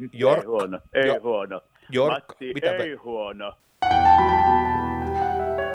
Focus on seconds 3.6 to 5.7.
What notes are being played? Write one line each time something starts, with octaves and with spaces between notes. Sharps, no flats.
F#5
E2 G5
A5
F#3 B5
G5
A5
B2 A5
A5
E2
G3 G5
F#5
G3
E5
C#5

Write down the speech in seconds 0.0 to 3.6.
Jork, ei huono, ei jo, huono. Jork, Matti, mitä ei me, huono.